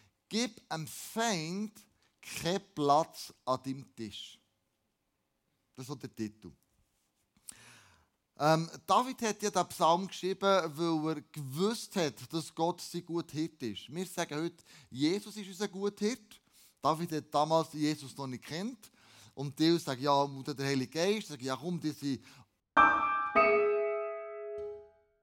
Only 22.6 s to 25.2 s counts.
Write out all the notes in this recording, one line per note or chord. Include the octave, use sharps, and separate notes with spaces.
G#5 D6 E6 G6
G#4 E5 D#6 C#7 E7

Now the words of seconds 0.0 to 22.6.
gib einem Feind keinen Platz an deinem Tisch. Das ist der Titel. Ähm, David hat ja den Psalm geschrieben, weil er gewusst hat, dass Gott sein guter Hirt ist. Wir sagen heute, Jesus ist unser guter Hirt. David hat damals Jesus noch nicht kennt. Und die sagen, ja, der Heilige Geist, sagen, ja komm, die sind